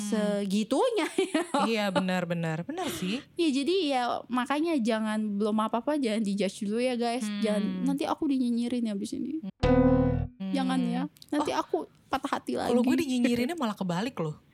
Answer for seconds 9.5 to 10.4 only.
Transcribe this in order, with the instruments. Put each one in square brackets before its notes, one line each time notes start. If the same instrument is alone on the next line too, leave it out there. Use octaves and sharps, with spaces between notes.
[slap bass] D#1 [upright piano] B3 [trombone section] C4